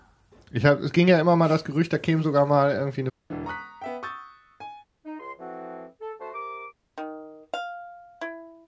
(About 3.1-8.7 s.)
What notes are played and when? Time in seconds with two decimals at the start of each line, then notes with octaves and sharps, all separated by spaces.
3.30 E1 D3 E3
3.46 A#5 C#6 D#6 F#6 B6
3.82 B3 E5 G5
4.03 C#6 D#6 E6 G6 A6
4.60 G#5
5.06 D#4
5.19 C#2 C6
5.39 A2 E3 F3 C4 F#4
6.01 A4
6.20 D3 A3 F#4 C5 A5
6.33 C3 A#4 D6
6.98 D#3
7.54 F5
8.21 E4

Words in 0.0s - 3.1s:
ich hab, es ging ja immer mal das Gerücht, da käme sogar mal irgendwie eine